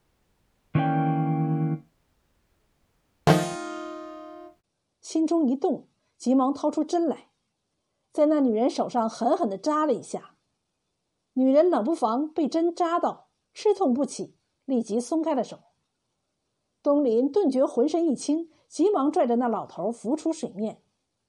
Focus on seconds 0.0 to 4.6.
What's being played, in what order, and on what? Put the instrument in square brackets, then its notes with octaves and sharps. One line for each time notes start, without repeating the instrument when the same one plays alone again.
[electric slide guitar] D#3 E3 A#3 C#4 D5 G5
[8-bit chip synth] D#3 F3 [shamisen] A3 F#5 G5 [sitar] D#4 F4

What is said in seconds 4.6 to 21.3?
心中一动，急忙掏出针来，在那女人手上狠狠的扎了一下。女人冷不防被针扎到，吃痛不起，立即松开了手。东林顿觉浑身一轻，急忙拽着那老头浮出水面。